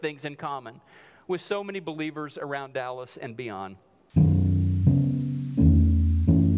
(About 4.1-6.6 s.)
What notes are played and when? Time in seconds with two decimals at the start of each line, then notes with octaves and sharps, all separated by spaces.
4.16 F#2 D#3 F#3
4.86 C#3 F#3 B3
5.57 E2 D#3 A3 C#4
6.27 F#2 E3 A3 C#4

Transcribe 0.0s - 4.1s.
things in common with so many believers around Dallas and beyond.